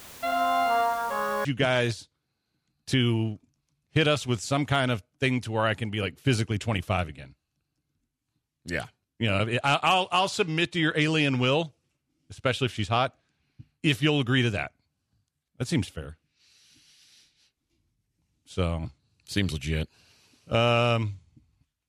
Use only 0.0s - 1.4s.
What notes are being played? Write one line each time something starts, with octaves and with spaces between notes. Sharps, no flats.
C4 F5
A#3
G#3 C#5